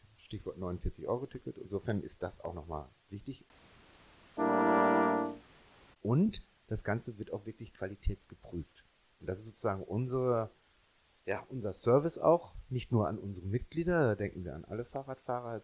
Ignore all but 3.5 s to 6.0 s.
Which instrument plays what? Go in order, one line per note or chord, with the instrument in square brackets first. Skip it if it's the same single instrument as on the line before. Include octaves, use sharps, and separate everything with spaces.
[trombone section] A2 G3 A#3 D4 E4